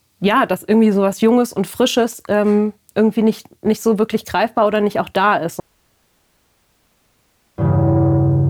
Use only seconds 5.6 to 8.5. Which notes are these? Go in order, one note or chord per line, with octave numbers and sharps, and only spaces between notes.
E2 G2 C#3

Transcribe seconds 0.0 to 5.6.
ja, dass irgendwie so was Junges und Frisches ähm, irgendwie nicht, nicht so wirklich greifbar oder nicht auch da ist.